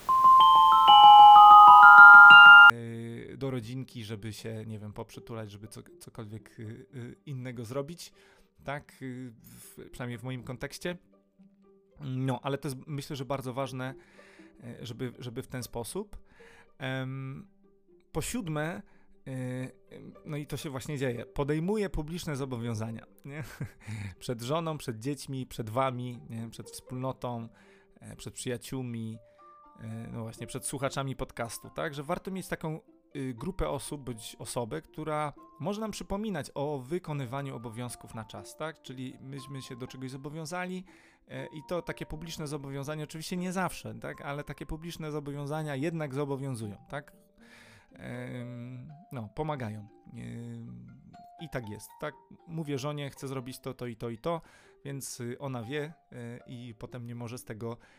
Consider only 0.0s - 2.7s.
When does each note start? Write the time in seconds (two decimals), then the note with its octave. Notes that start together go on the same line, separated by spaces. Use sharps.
0.09 C6
0.24 C6
0.40 A5 G7
0.55 A5
0.72 E6
0.88 G#5 F#7
1.04 G#5
1.19 G#5
1.36 D#6
1.51 D#6
1.67 B5
1.83 F6
1.98 F6
2.14 F6
2.30 F6 F7
2.46 F6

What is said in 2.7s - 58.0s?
do rodzinki, żeby się, nie wiem, poprzytulać, żeby co, cokolwiek innego zrobić, tak, w, przynajmniej w moim kontekście. No, ale to jest myślę, że bardzo ważne, żeby, żeby w ten sposób. Po siódme, no i to się właśnie dzieje. Podejmuje publiczne zobowiązania. Nie? Przed żoną, przed dziećmi, przed wami, nie? przed wspólnotą, przed przyjaciółmi, E, no właśnie, przed słuchaczami podcastu, tak, że warto mieć taką y, grupę osób bądź osobę, która może nam przypominać o wykonywaniu obowiązków na czas, tak? Czyli myśmy się do czegoś zobowiązali e, i to takie publiczne zobowiązania, oczywiście nie zawsze, tak? Ale takie publiczne zobowiązania jednak zobowiązują, tak? No, pomagają. I tak jest, tak? Mówię żonie, chcę zrobić to, to i to i to, więc y, ona wie e, i potem nie może z tego